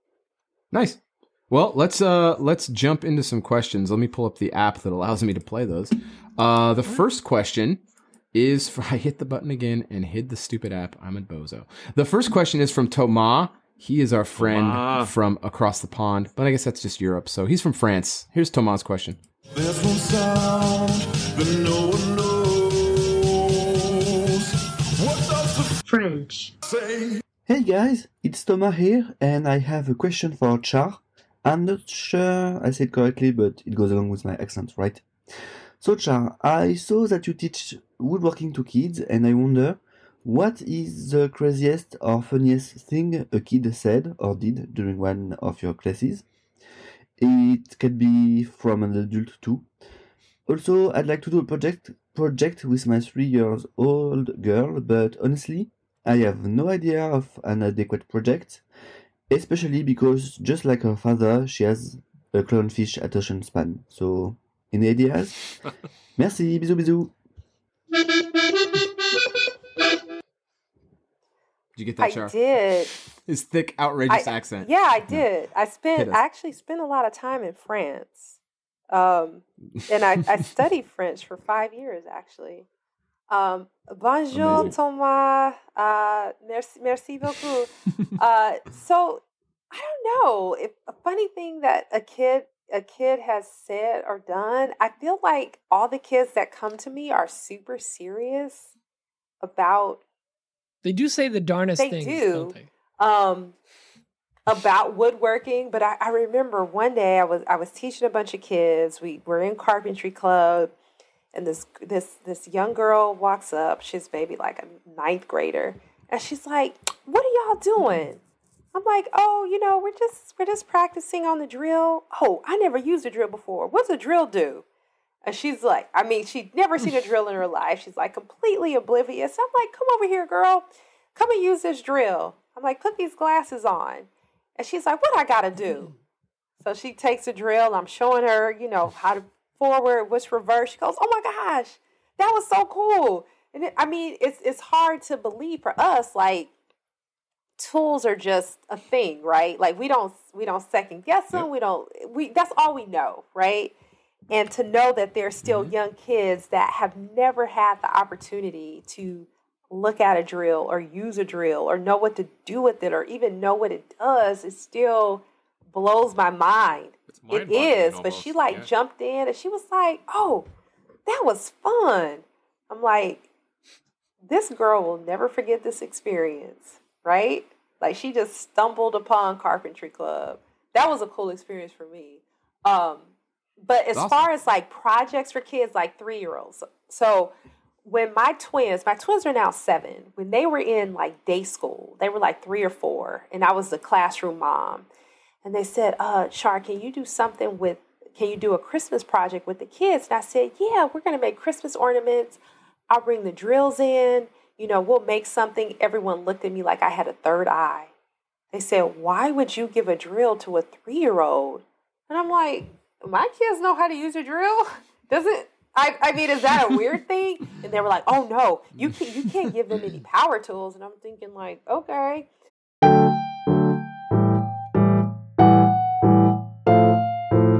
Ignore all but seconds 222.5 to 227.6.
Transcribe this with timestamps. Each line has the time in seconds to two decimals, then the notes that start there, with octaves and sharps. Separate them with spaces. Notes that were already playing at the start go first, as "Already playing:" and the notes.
222.82 D3 F#3 A3 G5
223.47 D3 F#3 A3
224.11 A2 E3 G3
224.75 A2 E3 G3
225.38 A2 E3 G3 F#5
226.02 A2 E3 G3
226.66 A2 F3 A3 F5
227.31 A2 F3 A3